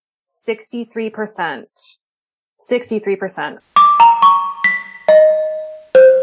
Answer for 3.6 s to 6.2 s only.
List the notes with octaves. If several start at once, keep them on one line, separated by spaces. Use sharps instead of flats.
D6
A#5
C#6
B6
D#5
C5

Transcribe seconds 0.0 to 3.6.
63%, 63%